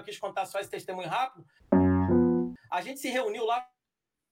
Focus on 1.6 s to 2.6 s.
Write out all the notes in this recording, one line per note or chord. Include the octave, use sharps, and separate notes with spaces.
F#2
F3 B3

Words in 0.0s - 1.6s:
Eu quis contar só esse testemunho rápido.